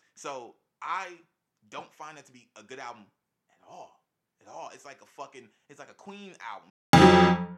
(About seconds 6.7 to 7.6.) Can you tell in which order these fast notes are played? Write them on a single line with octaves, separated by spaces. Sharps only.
F2 F3 F#3